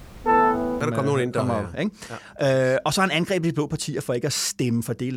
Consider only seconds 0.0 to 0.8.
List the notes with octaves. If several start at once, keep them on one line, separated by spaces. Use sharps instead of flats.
A2 E3 B3 A4